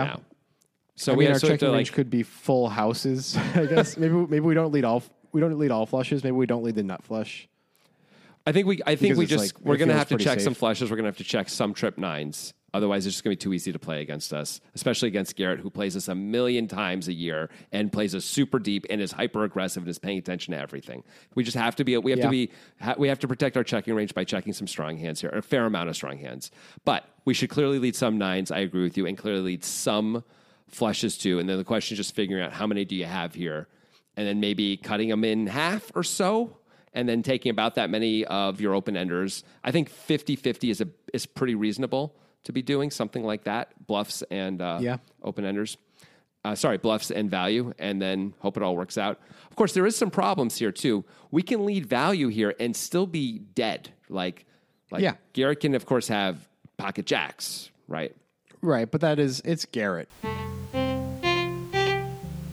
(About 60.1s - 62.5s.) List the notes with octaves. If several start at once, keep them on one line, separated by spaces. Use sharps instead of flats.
F2 C3 G3 A3
F2 C3 G3 C4
C2 C3 F3 F4
C2 C3 F3 G4
D2 D3 F3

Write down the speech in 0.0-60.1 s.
now. So I we mean, our checking range could be full houses. I guess maybe maybe we don't lead all we don't lead all flushes. Maybe we don't lead the nut flush. I think we I think Because we it's just like- we're it gonna feels have to pretty check some flushes. We're gonna have to check some trip nines. Otherwise, it's just gonna be too easy to play against us, especially against Garrett, who plays us a million times a year and plays us super deep and is hyper aggressive and is paying attention to everything. We just have to be we have to be ha- we have to protect our checking range by checking some strong hands here, a fair amount of strong hands. But we should clearly lead some nines. I agree with you, and clearly lead some flushes too. And then the question is just figuring out how many do you have here, and then maybe cutting them in half or so and then taking about that many of your open enders. I think 50-50 is a is pretty reasonable to be doing something like that, bluffs and uh, Yeah. open enders. Uh, sorry, bluffs and value, and then hope it all works out. Of course, there is some problems here too. We can lead value here and still be dead. Like, like Yeah. Garrett can of course have pocket jacks, right? Right, but that is it's Garrett.